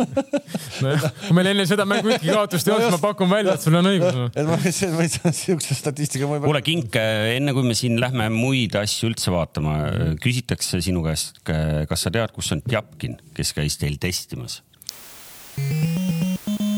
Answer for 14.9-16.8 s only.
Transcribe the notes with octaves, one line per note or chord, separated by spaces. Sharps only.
C#3
D#3
E3
F#3
E3
F#3
G#3
G#3